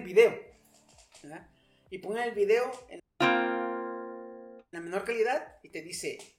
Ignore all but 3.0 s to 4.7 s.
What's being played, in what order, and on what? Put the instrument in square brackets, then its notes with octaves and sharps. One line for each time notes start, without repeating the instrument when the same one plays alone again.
[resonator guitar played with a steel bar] A#3 C4 F4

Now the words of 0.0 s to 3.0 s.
video. ¿verdad? Y pongan el video en